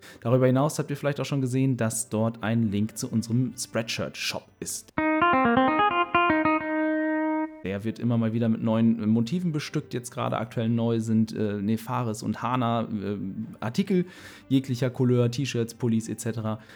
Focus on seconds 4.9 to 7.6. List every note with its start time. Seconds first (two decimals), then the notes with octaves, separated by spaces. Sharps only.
4.98 D#4
5.22 F4
5.33 C4
5.45 A#3
5.57 C4
5.68 D#4
5.79 G#4
5.91 F4
6.15 F4
6.30 D#4
6.45 D#4
6.61 D#4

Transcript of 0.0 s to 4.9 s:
Darüber hinaus habt ihr vielleicht auch schon gesehen, dass dort ein Link zu unserem Spreadshirt-Shop ist.